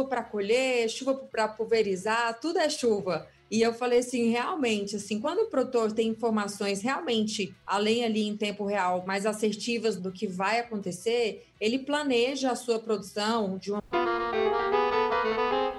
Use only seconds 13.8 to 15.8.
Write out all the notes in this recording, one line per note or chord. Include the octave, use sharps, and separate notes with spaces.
B3 F4
A#3
A#3
A3 G4
G#4
A#3
G4
B3 G#4
B3 A4
A#3 B4
A3
A4
B3
C4 G#4